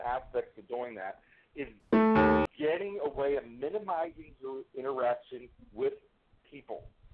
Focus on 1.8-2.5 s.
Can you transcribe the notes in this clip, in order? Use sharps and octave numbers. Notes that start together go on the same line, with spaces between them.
A3
D#2